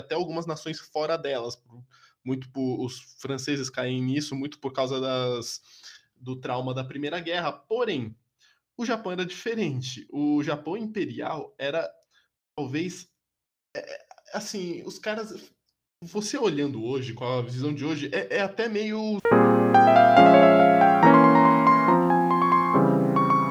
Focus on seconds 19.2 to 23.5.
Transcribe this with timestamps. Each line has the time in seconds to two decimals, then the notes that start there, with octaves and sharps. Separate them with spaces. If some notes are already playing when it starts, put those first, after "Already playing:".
19.25 A#4
19.31 A#2 G3 C4 G#4
19.74 G5
19.87 E5
19.96 F5
20.17 F3 G#3 C#4 F5
20.26 E5
20.34 C#5
20.43 E5
20.60 F5
20.81 G5
21.02 E3 A#3 C#4 A#5
21.14 C6
21.24 C6
21.35 A#5
21.45 C6
21.67 C6
21.88 F3 A#5
21.91 C4
22.10 G#5
22.31 C6
22.42 C#6
22.52 C6
22.74 C#3 E3 G3 C4
23.16 C#6
23.30 C#6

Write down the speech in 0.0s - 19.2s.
até algumas nações fora delas, muito por, os franceses caem nisso muito por causa das, do trauma da Primeira Guerra. Porém, o Japão era diferente. O Japão imperial era talvez é, assim, os caras você olhando hoje, com a visão de hoje, é, é, até meio